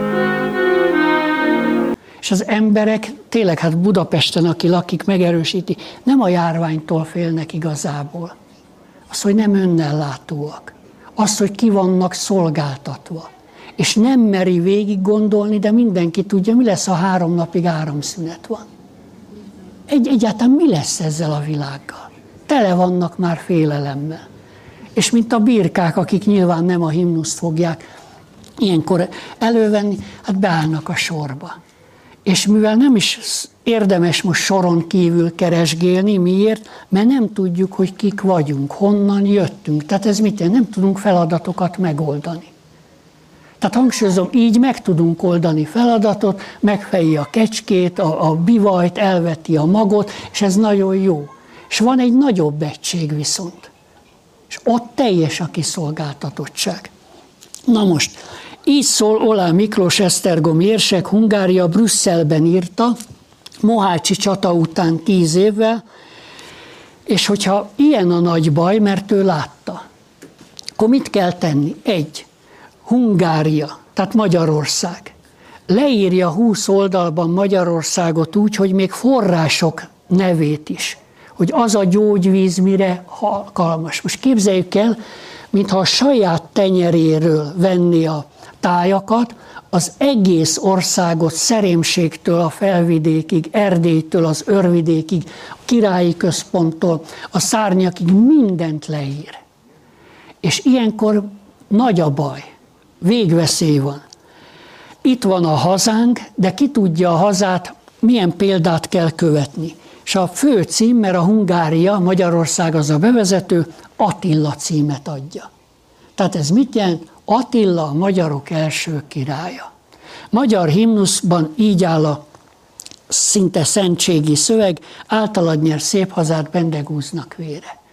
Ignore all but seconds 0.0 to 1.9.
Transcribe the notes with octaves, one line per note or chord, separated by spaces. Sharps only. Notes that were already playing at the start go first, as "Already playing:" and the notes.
Already playing: D#3 G#3 C4
F#4
F3 C4 F#4
D#4
F3 A#3 C#4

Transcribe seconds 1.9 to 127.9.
És az emberek tényleg, hát Budapesten, aki lakik, megerősíti, nem a járványtól félnek igazából. Az, hogy nem önnellátóak. Az, hogy ki vannak szolgáltatva és nem meri végig gondolni, de mindenki tudja, mi lesz, ha három napig áramszünet van. Egy, egyáltalán mi lesz ezzel a világgal? Tele vannak már félelemmel. És mint a birkák, akik nyilván nem a himnuszt fogják ilyenkor elővenni, hát beállnak a sorba. És mivel nem is érdemes most soron kívül keresgélni, miért? Mert nem tudjuk, hogy kik vagyunk, honnan jöttünk. Tehát ez mit jelent? Nem tudunk feladatokat megoldani. Tehát hangsúlyozom, így meg tudunk oldani feladatot, megfejli a kecskét, a, a bivajt, elveti a magot, és ez nagyon jó. És van egy nagyobb egység viszont. És ott teljes a kiszolgáltatottság. Na most, így szól Olá Miklós Esztergom érsek, Hungária Brüsszelben írta, Mohácsi csata után tíz évvel, és hogyha ilyen a nagy baj, mert ő látta, akkor mit kell tenni? Egy, Hungária, tehát Magyarország. Leírja 20 oldalban Magyarországot úgy, hogy még források nevét is, hogy az a gyógyvíz mire alkalmas. Most képzeljük el, mintha a saját tenyeréről venni a tájakat, az egész országot szerémségtől a felvidékig, Erdélytől az örvidékig, a királyi központtól, a szárnyakig mindent leír. És ilyenkor nagy a baj, végveszély van. Itt van a hazánk, de ki tudja a hazát, milyen példát kell követni. És a fő cím, mert a Hungária, Magyarország az a bevezető, Attila címet adja. Tehát ez mit jelent? Attila a magyarok első királya. Magyar himnuszban így áll a szinte szentségi szöveg, általad nyer szép hazát, bendegúznak vére.